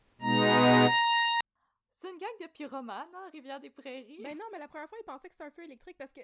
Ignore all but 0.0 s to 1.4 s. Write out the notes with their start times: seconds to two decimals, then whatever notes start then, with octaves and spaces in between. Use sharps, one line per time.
0.21 B2 G#3 B3 D#4 A#5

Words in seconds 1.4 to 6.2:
C'est une gang de pyromanes, hein, Rivière-des-Prairies? Mais non, mais la première fois, il pensait que c'était un feu électrique parce que